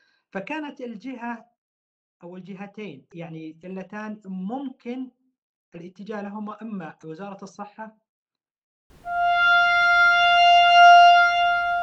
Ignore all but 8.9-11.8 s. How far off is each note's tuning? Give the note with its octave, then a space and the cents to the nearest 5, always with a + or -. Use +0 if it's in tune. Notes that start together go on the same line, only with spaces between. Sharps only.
F5 +0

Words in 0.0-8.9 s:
فكانت الجهة أو الجهتين يعني اللتان ممكن الاتجاه لهما إما وزارة الصحة